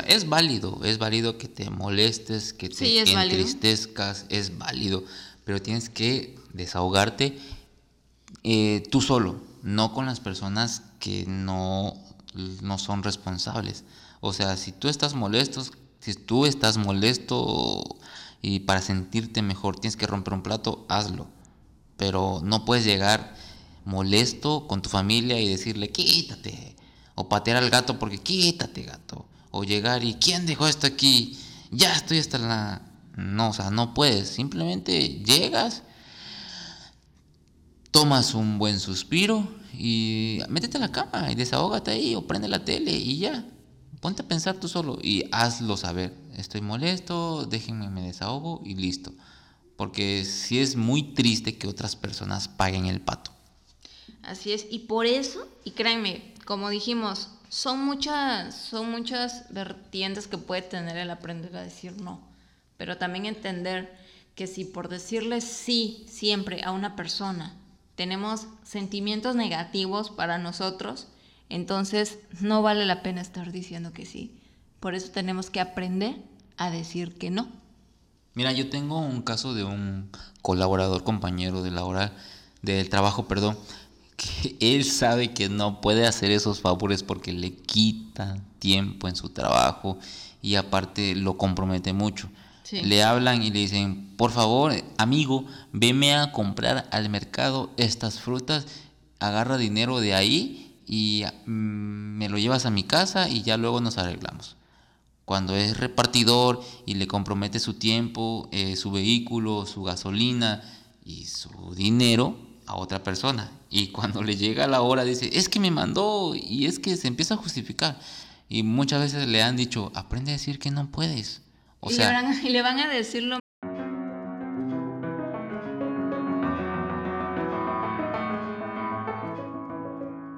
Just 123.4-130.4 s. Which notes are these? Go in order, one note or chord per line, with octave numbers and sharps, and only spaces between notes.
F#2
C4
F#3
C4
F#3
C4
C3
E3
C3
E3
D#4
A3
G#3
C#3
C#4
F#2
C#4
F#2
E2
F#3
E2
E2
F#3
F#3
E3
A2
A2
A3
D#4
A3
G#3
G#3
A2
A2
A2
A4
E3
C#4
E3
E3
C#4
C#4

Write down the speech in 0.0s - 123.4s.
es válido, es válido que te molestes, que te entristezcas, es válido, pero tienes que desahogarte eh, tú solo, no con las personas que no no son responsables. O sea, si tú estás molesto, si tú estás molesto y para sentirte mejor tienes que romper un plato, hazlo. Pero no puedes llegar molesto con tu familia y decirle quítate. O patear al gato porque quítate gato. O llegar y ¿quién dejó esto aquí? Ya estoy hasta la... No, o sea, no puedes. Simplemente llegas, tomas un buen suspiro y métete a la cama y desahógate ahí o prende la tele y ya. Ponte a pensar tú solo y hazlo saber. Estoy molesto, déjenme me desahogo y listo. Porque sí es muy triste que otras personas paguen el pato. Así es, y por eso, y créanme, como dijimos, son muchas, son muchas vertientes que puede tener el aprender a decir no, pero también entender que si por decirle sí siempre a una persona tenemos sentimientos negativos para nosotros, entonces no vale la pena estar diciendo que sí. Por eso tenemos que aprender a decir que no. Mira, yo tengo un caso de un colaborador, compañero de la del trabajo, perdón, que él sabe que no puede hacer esos favores porque le quita tiempo en su trabajo y aparte lo compromete mucho. Le hablan y le dicen, por favor, amigo, veme a comprar al mercado estas frutas, agarra dinero de ahí y mm, me lo llevas a mi casa y ya luego nos arreglamos. Cuando es repartidor y le compromete su tiempo, eh, su vehículo, su gasolina y su dinero a otra persona. Y cuando le llega la hora dice, es que me mandó y es que se empieza a justificar. Y muchas veces le han dicho, aprende a decir que no puedes. O y, sea, le van a decir lo